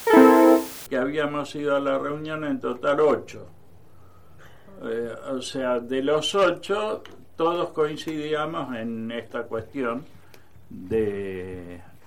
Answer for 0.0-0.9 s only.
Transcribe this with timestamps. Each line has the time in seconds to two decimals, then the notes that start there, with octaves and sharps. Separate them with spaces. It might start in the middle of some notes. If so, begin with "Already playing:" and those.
0.07 A#4
0.10 A4
0.13 E4
0.17 C4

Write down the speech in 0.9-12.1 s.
que habíamos ido a la reunión en total ocho. Eh, o sea, de los ocho, todos coincidíamos en esta cuestión de,